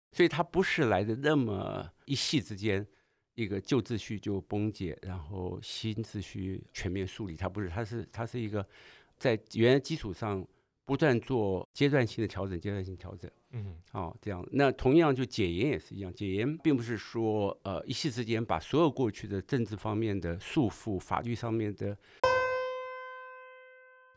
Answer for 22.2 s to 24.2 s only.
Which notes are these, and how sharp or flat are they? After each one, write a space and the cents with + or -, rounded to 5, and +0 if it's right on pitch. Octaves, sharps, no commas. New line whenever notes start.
C5 -40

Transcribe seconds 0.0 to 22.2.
所以它不是来的那么一夕之间，一个旧秩序就崩解，然后新秩序全面树立，它不是，它是它是一个在原来基础上。不断做阶段性的调整，阶段性调整，嗯，好，这样。那同样就解严也是一样，解严并不是说呃一夕之间把所有过去的政治方面的束缚、法律上面的